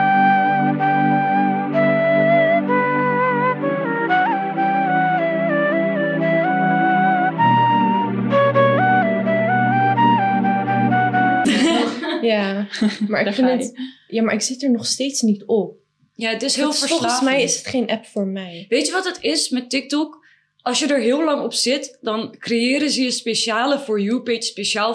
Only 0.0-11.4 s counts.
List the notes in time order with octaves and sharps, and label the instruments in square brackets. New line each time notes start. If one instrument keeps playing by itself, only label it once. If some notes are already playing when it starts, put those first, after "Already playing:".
Already playing: [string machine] D3 G3 B3 D4 [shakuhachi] G5
[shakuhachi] G5
E5
B4
[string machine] E3 G3 C#4 E4 [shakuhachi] C#5
[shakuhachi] A#4
F#5
A#5
G5
G5
F#5
E5
D5
E5
D5
E5
F#5
[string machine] B2 G3 A#3 D4 [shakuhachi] A#5
[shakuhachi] C#5
C#5
F#5
E5
E5
F#5
G5
A#5
G5
G5
G5
F#5
[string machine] C#4 E4 [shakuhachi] F#5